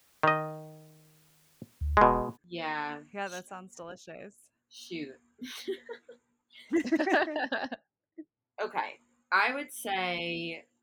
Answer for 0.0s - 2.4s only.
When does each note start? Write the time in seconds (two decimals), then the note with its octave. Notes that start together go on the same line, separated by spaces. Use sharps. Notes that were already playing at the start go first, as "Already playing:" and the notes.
0.23 D#3 D#5
1.81 D2
1.97 E1 B2 G#3